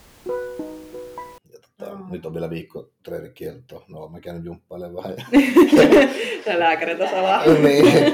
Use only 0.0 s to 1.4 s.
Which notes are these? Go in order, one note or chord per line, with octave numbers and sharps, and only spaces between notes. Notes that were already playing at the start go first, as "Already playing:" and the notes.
F#4 B4
D#4
F#4 B4
B5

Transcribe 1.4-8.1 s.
Ja tota, Aa. nyt on vielä viikko treenikieltoa. No, mä käyn jumppailemaan vähän. Se lääkärit salaa. niin,